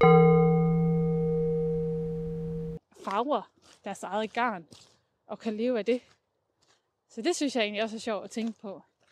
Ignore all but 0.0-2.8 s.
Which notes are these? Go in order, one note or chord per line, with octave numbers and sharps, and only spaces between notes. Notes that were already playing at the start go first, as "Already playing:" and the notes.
E3 A#4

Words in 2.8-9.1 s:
farver deres eget garn, og kan leve af det. Så det synes jeg egentlig også er sjovt at tænke på.